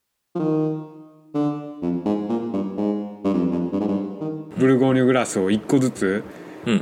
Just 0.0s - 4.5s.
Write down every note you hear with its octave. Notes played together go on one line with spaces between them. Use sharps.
F3
D#3
D3
F2
G#2
A#2
G2
G#2
G2
F2
F2
G2
G#2
G2
D#3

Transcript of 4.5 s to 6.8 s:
ブルゴーニュグラスを1個ずつ うん。